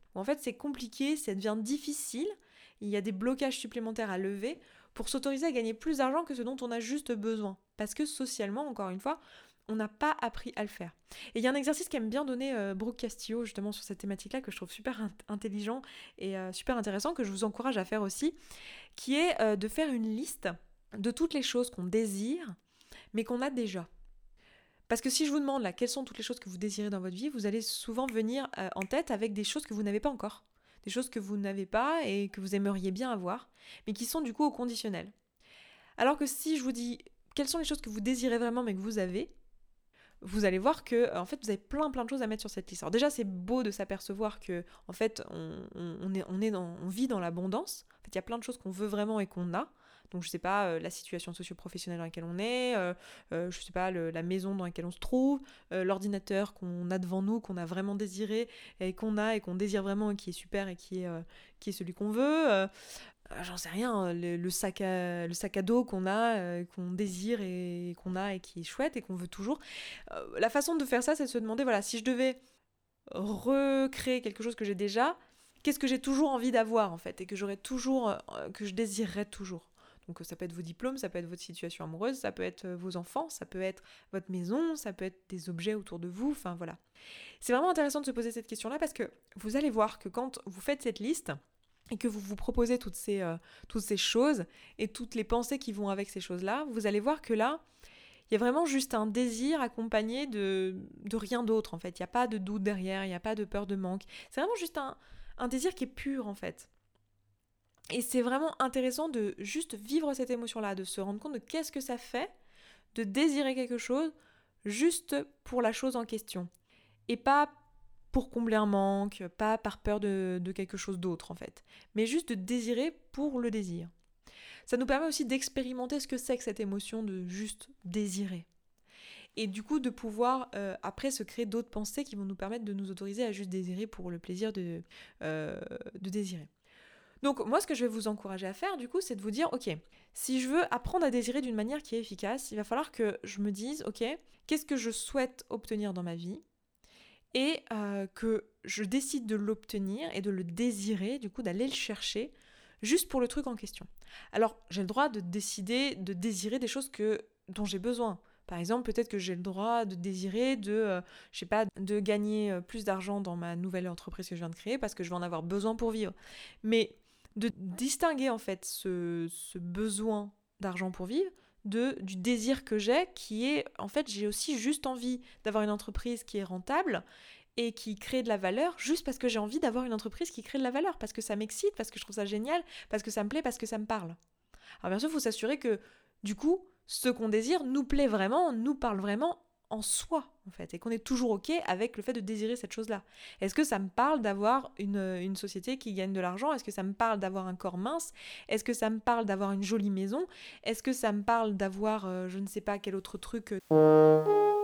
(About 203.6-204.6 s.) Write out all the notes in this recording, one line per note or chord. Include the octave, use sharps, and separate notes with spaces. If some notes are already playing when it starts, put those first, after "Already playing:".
D#3
G#4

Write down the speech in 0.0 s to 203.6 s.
En fait, c'est compliqué, ça devient difficile, il y a des blocages supplémentaires à lever pour s'autoriser à gagner plus d'argent que ce dont on a juste besoin. Parce que socialement, encore une fois, on n'a pas appris à le faire. Et il y a un exercice qu'aime bien donner euh, Brooke Castillo justement sur cette thématique-là que je trouve super intelligent et euh, super intéressant, que je vous encourage à faire aussi, qui est euh, de faire une liste de toutes les choses qu'on désire, mais qu'on a déjà. Parce que si je vous demande là, quelles sont toutes les choses que vous désirez dans votre vie, vous allez souvent venir en tête avec des choses que vous n'avez pas encore. Des choses que vous n'avez pas et que vous aimeriez bien avoir, mais qui sont du coup au conditionnel. Alors que si je vous dis quelles sont les choses que vous désirez vraiment mais que vous avez, vous allez voir que euh, en fait vous avez plein plein de choses à mettre sur cette liste. Alors déjà c'est beau de s'apercevoir que en fait on, on, est on vit dans l'abondance. En fait il y a plein de choses qu'on veut vraiment et qu'on a. Donc je sais pas euh, la situation socio-professionnelle dans laquelle on est, euh, je sais pas la maison dans laquelle on se trouve, l'ordinateur qu'on a devant nous, qu'on a vraiment désiré et qu'on a et qu'on désire vraiment et qui est super et qui est, qui est celui qu'on veut. Euh, j'en sais rien, le, sac à, le dos qu'on a, euh, qu'on désire et qu'on a et qui est chouette et qu'on veut toujours. Euh, la façon de faire ça, c'est de se demander, voilà, si je devais recréer quelque chose que j'ai déjà, qu'est-ce que j'ai toujours envie d'avoir en fait et que j'aurais toujours, que je désirerais toujours. Donc ça peut être vos diplômes, ça peut être votre situation amoureuse, ça peut être vos enfants, ça peut être votre maison, ça peut être des objets autour de vous, enfin voilà. C'est vraiment intéressant de se poser cette question-là parce que vous allez voir que quand vous faites cette liste, et que vous vous proposez toutes ces, euh, toutes ces choses et toutes les pensées qui vont avec ces choses-là, vous allez voir que là, il y a vraiment juste un désir accompagné de, de rien d'autre en fait. Il n'y a pas de doute derrière, il n'y a pas de peur de manque. C'est vraiment juste un, un désir qui est pur en fait. Et c'est vraiment intéressant de juste vivre cette émotion-là, de se rendre compte de qu'est-ce que ça fait de désirer quelque chose juste pour la chose en question. Et pas pour combler un manque, pas par peur de, quelque chose d'autre en fait, mais juste de désirer pour le désir. Ça nous permet aussi d'expérimenter ce que c'est que cette émotion de juste désirer. Et du coup de pouvoir euh, après se créer d'autres pensées qui vont nous permettre de nous autoriser à juste désirer pour le plaisir de, euh, de désirer. Donc moi ce que je vais vous encourager à faire du coup c'est de vous dire ok si je veux apprendre à désirer d'une manière qui est efficace il va falloir que je me dise ok qu'est-ce que je souhaite obtenir dans ma vie? Et euh, que je décide de l'obtenir et de le désirer, du coup d'aller le chercher juste pour le truc en question. Alors j'ai le droit de décider de désirer des choses que dont j'ai besoin. Par exemple, peut-être que j'ai le droit de désirer de, euh, je sais pas, de gagner euh, plus d'argent dans ma nouvelle entreprise que je viens de créer parce que je vais en avoir besoin pour vivre. Mais de distinguer en fait ce, ce besoin d'argent pour vivre de, du désir que j'ai, qui est, en fait, j'ai aussi juste envie d'avoir une entreprise qui est rentable et qui crée de la valeur, juste parce que j'ai envie d'avoir une entreprise qui crée de la valeur, parce que ça m'excite, parce que je trouve ça génial, parce que ça me plaît, parce que ça me parle. Alors bien sûr, il faut s'assurer que, du coup, ce qu'on désire nous plaît vraiment, nous parle vraiment, en soi, en fait, et qu'on est toujours OK avec le fait de désirer cette chose-là. Est-ce que ça me parle d'avoir une, une, société qui gagne de l'argent? Est-ce que ça me parle d'avoir un corps mince? Est-ce que ça me parle d'avoir une jolie maison? Est-ce que ça me parle d'avoir, euh, je ne sais pas, quel autre truc, euh,